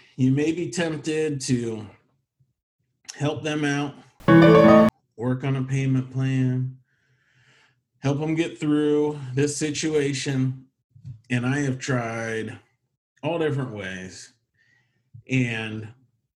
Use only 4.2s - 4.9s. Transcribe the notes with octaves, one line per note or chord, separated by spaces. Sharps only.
E3 C#5
D5
A3
C#5
A2 D#5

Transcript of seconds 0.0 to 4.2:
you may be tempted to help them out,